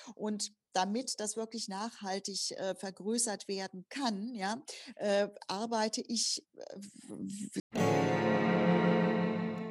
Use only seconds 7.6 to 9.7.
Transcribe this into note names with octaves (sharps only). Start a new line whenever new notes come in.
A1 G#2 D3 F3 A3 C#4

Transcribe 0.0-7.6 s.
und damit das wirklich nachhaltig äh, vergrößert werden kann, ja, äh, arbeite ich, äh,